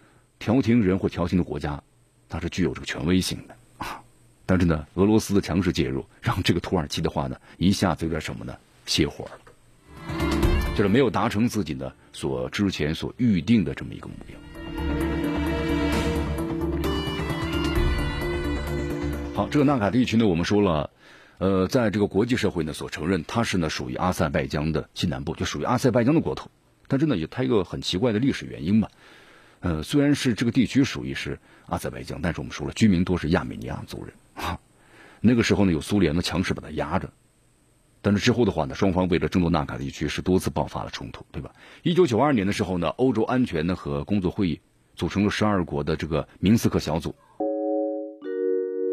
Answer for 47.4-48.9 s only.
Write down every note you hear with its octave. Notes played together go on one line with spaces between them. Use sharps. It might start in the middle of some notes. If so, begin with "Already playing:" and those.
Already playing: D#4 G#4 C#5 F#5
D4 F#4 A#4